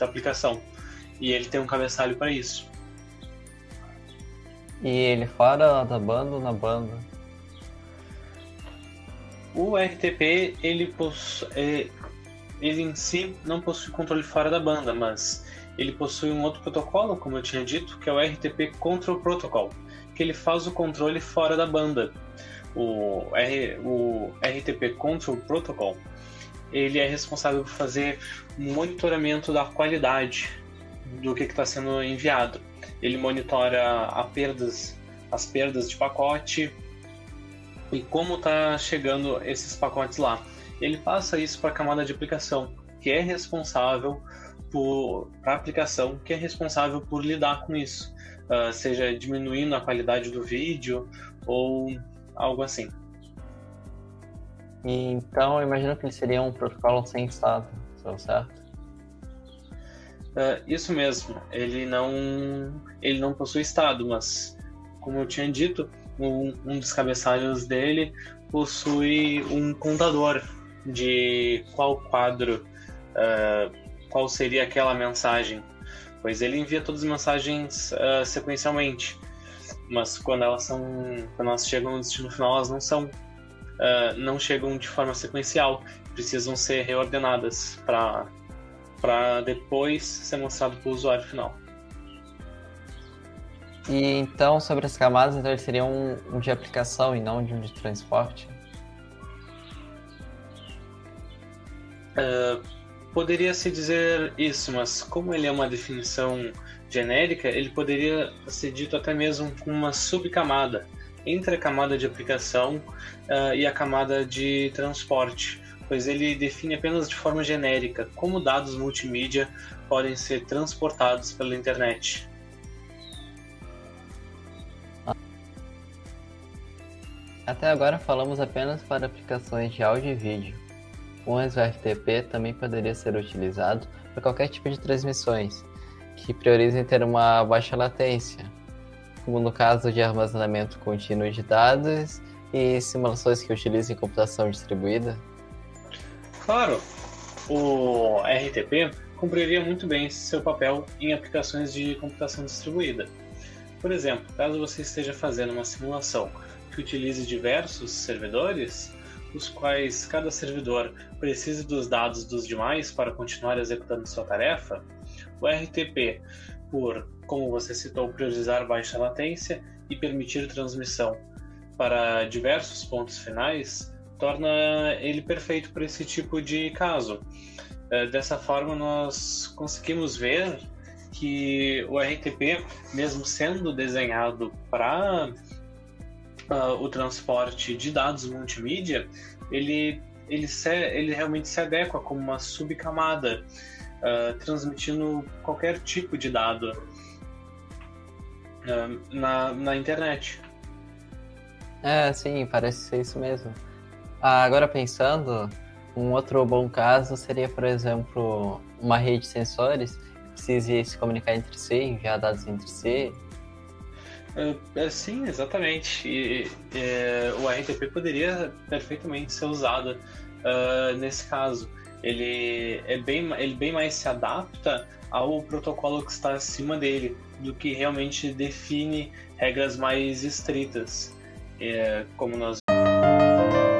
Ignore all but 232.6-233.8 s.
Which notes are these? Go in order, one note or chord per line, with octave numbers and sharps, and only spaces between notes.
G2 D#5
D#5
D3 F5
D#5
A2 C5
C5
D5